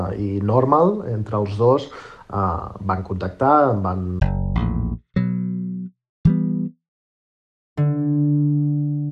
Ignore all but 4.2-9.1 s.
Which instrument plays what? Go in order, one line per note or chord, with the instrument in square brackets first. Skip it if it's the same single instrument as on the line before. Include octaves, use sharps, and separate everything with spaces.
[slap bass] F#1
A#1 E2 A2
B2 F#3
E3 G3 B3
[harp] D3